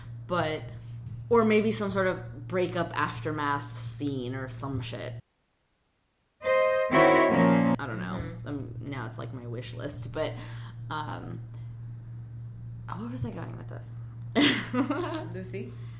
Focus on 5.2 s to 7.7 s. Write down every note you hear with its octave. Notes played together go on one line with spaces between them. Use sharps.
C5 D#5
D#3 C4 E4 F#4 C5 C#5
A#2 F3 A#3 C#4